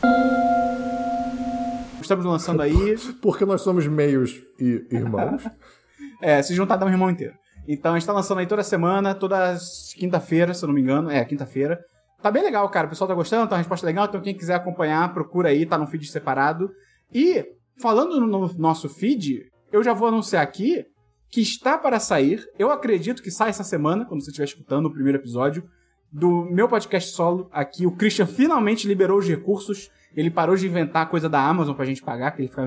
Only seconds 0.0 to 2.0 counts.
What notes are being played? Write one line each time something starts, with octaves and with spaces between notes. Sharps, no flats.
B3 C4 F5